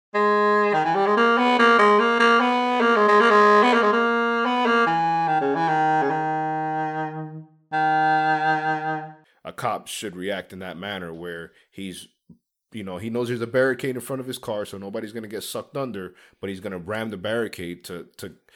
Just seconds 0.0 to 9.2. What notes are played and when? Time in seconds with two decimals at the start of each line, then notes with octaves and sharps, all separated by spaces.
0.14 G#3
0.74 D#3
0.85 E3
0.95 G3
1.06 G#3
1.17 A#3
1.38 B3
1.59 A#3
1.78 G#3
1.99 A#3
2.19 A#3
2.40 B3
2.81 A#3
2.96 G#3
3.08 G#3
3.20 A#3
3.30 G#3
3.63 B3
3.73 A#3
3.82 G#3
3.92 A#3
4.45 B3
4.66 A#3
4.86 E3
5.28 D#3
5.41 C#3
5.56 E3
5.68 D#3
6.02 C#3
6.10 D#3
7.73 D#3